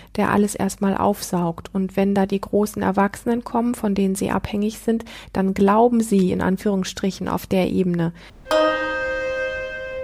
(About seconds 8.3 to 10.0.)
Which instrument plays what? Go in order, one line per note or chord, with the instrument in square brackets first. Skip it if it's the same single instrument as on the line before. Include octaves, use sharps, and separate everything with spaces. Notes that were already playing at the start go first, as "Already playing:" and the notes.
[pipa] D#4 [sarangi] C5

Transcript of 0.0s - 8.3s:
der alles erstmal aufsaugt. Und wenn da die großen Erwachsenen kommen, von denen sie abhängig sind, dann glauben sie in Anführungsstrichen auf der Ebene